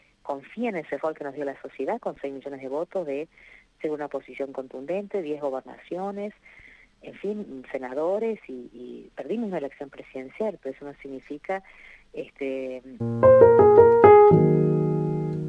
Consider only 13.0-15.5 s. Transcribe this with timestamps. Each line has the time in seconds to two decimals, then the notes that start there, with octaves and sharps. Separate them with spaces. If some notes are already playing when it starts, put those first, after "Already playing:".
Already playing: A#2
13.23 C5
13.41 A#4
13.59 G#4
13.78 A#4
14.04 G#4
14.31 D#3 F#3 A#3 G#4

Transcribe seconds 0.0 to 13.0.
confía en ese rol que nos dio la sociedad con 6 millones de votos de ser una posición contundente, 10 gobernaciones, en fin, senadores y, perdimos una elección presidencial, pero eso no significa este,